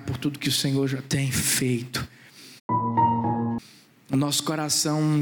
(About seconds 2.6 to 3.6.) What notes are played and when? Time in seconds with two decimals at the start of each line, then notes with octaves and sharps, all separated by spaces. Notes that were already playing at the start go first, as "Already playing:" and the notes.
2.69 A#2 B5
2.97 A#2 A#5
3.24 A#2 G#5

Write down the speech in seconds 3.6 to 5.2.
Nosso coração